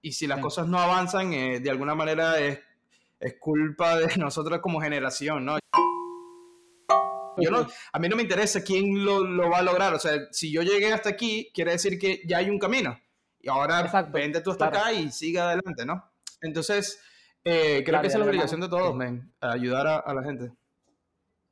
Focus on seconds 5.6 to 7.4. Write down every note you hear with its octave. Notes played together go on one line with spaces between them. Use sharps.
F4 G#5 B5 C6
G4 E5 F5 G5 C#6 D6